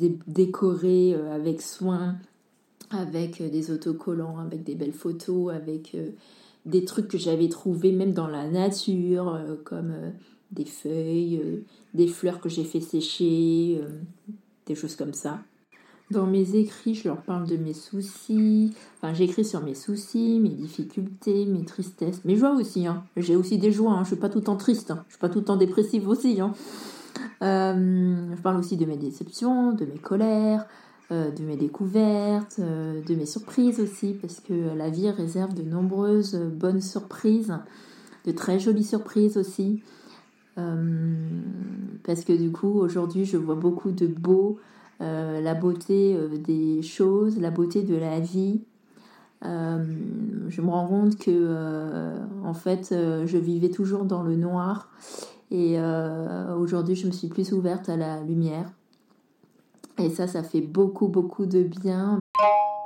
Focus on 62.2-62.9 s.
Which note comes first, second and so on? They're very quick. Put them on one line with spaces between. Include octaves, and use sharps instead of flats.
C6 D#5 G#5